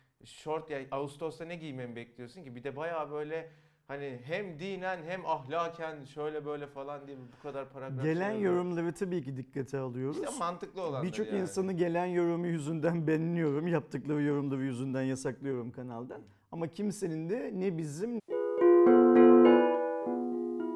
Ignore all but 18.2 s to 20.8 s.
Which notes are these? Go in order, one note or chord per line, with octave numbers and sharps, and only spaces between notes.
F4 G#4 B4
F4 G#4 B4
B3 F4 A4 C5
B3 F4 A4 C5
E4 B4 D5 G#5
E4 B4 D5 G#5
B3 F4 G#4
B3 F4 G#4
E4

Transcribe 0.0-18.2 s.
şort ya Ağustos'ta ne giymemi bekliyorsun ki? Bir de bayağı böyle hani hem dinen hem ahlaken şöyle böyle falan diye bu kadar paragraf. Gelen şey yorumları tabii ki dikkate alıyoruz. İşte mantıklı olanları Birçok yani. insanı gelen yorumu yüzünden benliyorum. Yaptıkları yorumları yüzünden yasaklıyorum kanaldan. Ama kimsenin de ne bizim